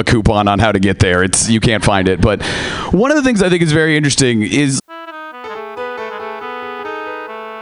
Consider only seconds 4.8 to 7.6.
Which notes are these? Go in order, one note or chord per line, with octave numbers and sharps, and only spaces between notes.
E4
E4
D#4
B3
G#3 A4
A3 G#4
B3 B4
A3 A4
G#3
A3 G#4
B3 A4
G#4
G#4
D#4 A4
B4
A3